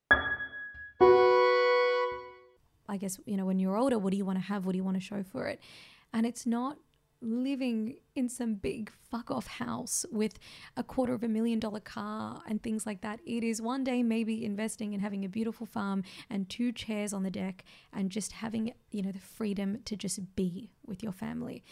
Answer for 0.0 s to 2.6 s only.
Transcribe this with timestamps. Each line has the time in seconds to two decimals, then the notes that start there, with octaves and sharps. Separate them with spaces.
0.11 G#6
1.01 F#4 B4 B5 C#6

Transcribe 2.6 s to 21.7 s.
i guess you know when you're older what do you want to have what do you want to show for it and it's not living in some big fuck off house with a quarter of a million dollar car and things like that. It is one day maybe investing in having a beautiful farm and two chairs on the deck and just having, you know, the freedom to just be with your family.